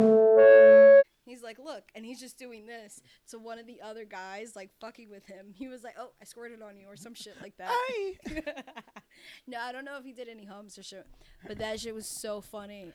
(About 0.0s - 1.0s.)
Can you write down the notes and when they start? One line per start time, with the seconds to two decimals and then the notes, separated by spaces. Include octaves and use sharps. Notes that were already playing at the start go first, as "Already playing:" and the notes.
Already playing: A3
0.37 C#5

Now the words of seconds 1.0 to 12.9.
He's like, look, and he's just doing this. So one of the other guys, like fucking with him, he was like, oh, I squirted on you or some shit like that. no, I don't know if he did any hums or shit, but that shit was so funny.